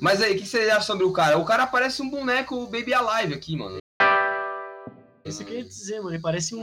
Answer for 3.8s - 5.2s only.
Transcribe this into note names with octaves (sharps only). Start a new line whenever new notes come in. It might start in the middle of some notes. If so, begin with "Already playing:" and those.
G4 B4 D5 E5 G5